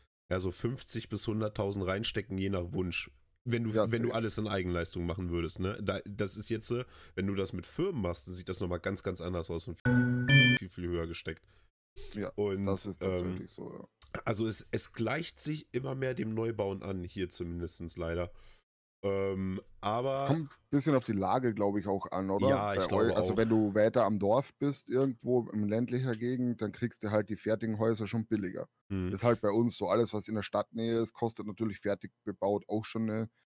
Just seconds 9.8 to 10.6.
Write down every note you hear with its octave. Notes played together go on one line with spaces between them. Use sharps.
B2 F#6
C#3 A6 D7 G7
B2